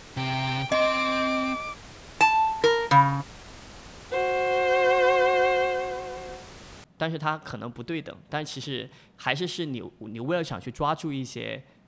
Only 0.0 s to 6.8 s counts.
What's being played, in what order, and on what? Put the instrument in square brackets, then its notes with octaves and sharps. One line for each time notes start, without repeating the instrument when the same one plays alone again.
[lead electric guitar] C3 [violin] G5
[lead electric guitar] C4 C6 [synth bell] D#5 [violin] D6
[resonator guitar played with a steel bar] A5
A#4
C#3
[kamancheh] F#4 C5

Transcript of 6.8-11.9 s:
但是它可能不对等，但其实还是是你你为了想去抓住一些